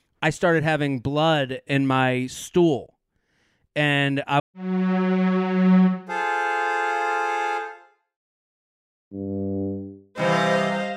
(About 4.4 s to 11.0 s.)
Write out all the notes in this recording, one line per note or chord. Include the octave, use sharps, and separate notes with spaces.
F#3
F4 G#4 A4 C5 F5
G2
C3 E3 G3 C5 D#5 F5